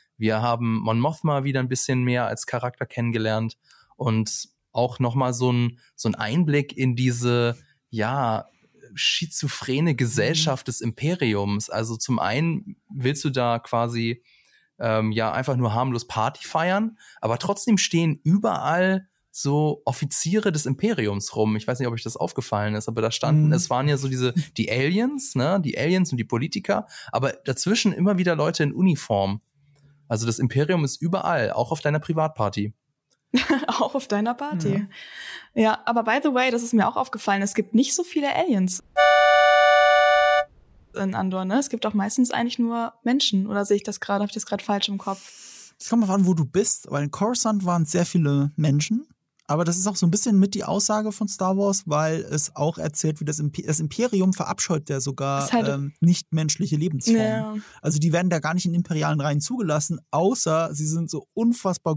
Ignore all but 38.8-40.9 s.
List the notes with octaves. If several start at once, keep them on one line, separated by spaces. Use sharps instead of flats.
D5 F#5